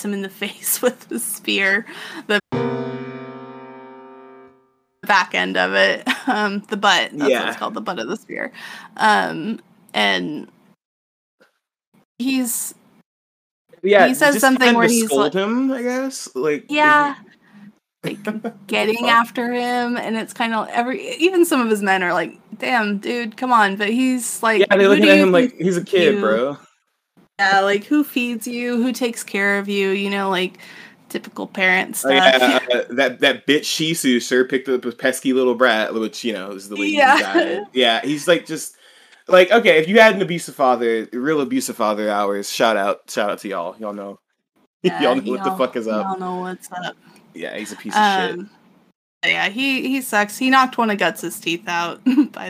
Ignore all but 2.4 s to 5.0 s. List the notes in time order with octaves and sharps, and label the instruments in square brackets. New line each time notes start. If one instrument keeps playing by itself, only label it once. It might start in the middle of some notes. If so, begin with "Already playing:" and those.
[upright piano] C3 A#3 B3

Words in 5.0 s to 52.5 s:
back end of it, um, the butt. That's what Yeah. it's called, the butt of the spear. Um, and he's Yeah, He says something where he's scold like- him. I guess like yeah, like getting after him, and it's kind of every even some of his men are like, "Damn, dude, come on!" But he's like, Yeah, they're looking at him like he's a kid, you- bro. Yeah, like who feeds you, who takes care of you, you know, like typical parent Oh, yeah, uh, that that bitch Shisu sure picked up a pesky little brat, which you know is the way Yeah. Yeah, he's like just like okay, if you had an abusive father, real abusive father hours, shout out, shout out to y'all. Y'all know, y'all know what the fuck is up. Y'all know what's up. Yeah, he's a piece of shit. Um, yeah, he he sucks. He knocked one of Guts' teeth out, by